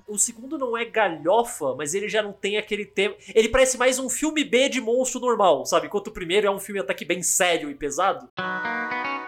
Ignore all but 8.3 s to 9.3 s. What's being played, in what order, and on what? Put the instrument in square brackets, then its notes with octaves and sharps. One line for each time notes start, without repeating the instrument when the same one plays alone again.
[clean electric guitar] F#3 [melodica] D#4 F#4 B4
[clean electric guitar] A#3
B3
C#4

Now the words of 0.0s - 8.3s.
O segundo não é galhofa, mas ele já não tem aquele tema. Ele parece mais um filme B de monstro normal, sabe? Enquanto o primeiro é um filme até que bem sério e pesado.